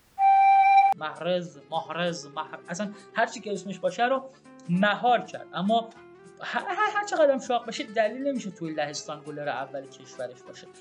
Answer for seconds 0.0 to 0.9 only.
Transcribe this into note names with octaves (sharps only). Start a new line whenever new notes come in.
G5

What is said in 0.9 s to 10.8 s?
محرز محرز محرز اصلا هر چی که اسمش باشه رو مهار کرد. اما هر, هر چقدر شاق بشه دلیل نمیشه توی لهستان گلر اول کشورش باشه.